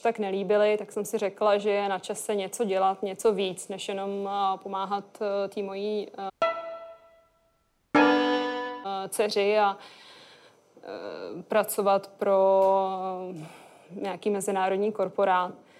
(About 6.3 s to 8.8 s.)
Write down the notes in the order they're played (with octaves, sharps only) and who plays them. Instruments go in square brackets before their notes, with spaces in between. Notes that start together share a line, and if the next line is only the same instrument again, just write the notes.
[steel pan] E5
[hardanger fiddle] B3 [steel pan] D4 A#4 G#5